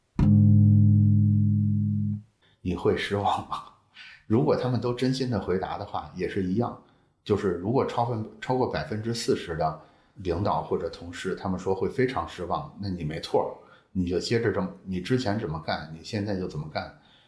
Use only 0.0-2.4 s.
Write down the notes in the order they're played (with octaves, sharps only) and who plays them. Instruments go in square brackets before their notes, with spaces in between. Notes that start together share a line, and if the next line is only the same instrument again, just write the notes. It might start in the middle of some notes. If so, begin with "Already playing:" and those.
[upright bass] G#2 D3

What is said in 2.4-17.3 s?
你会失望吗？如果他们都真心的回答的话，也是一样，就是如果超分超过百分之四十的领导或者同事，他们说会非常失望，那你没错。你就接着这么，你之前怎么干，你现在就怎么干。